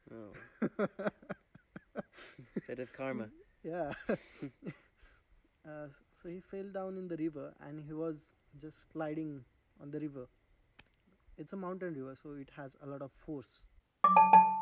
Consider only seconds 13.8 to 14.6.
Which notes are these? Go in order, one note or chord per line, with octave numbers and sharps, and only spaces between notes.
D6
A5
A5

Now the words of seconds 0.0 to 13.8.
Oh. Bit of karma. Yeah. uh, so he fell down in the river and he was just sliding on the river. It's a mountain river, so it has a lot of force